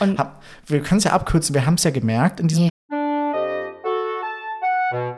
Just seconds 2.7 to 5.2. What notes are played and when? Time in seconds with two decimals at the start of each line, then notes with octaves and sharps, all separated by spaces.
2.91 D4
3.34 F2 G4 D#5
3.84 F#4 A4
4.23 A5
4.62 F#5
4.92 B2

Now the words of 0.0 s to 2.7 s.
Und- Hab, wir können es ja abkürzen, wir haben es ja gemerkt in diesem Ja.